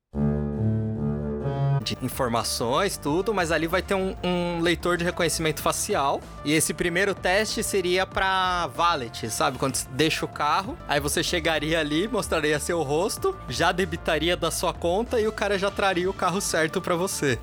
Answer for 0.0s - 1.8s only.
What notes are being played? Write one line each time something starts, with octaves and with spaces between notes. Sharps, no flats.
D2
A2
D2
C#3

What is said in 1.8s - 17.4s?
De informações, tudo. Mas ali vai ter um, um leitor de reconhecimento facial. E esse primeiro teste seria pra valet, sabe? Quando você deixa o carro, aí você chegaria ali, mostraria seu rosto, já debitaria da sua conta e o cara já traria o carro certo pra você.